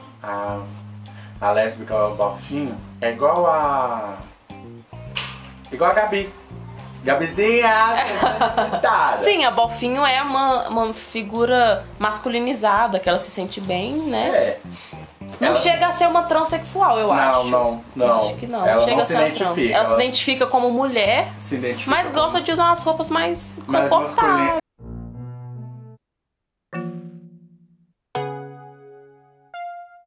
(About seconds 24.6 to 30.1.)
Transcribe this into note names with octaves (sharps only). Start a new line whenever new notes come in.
A#1
B2
A3
E3 F3 A#3 F4
C#3 B3 G#4 F#5
F5